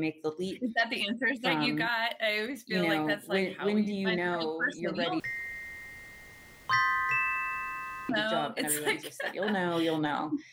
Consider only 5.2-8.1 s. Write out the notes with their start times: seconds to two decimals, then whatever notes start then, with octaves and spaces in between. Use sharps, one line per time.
5.24 A#6 C7
6.69 C6 D#6 G6 A6 B6
7.09 B6 E7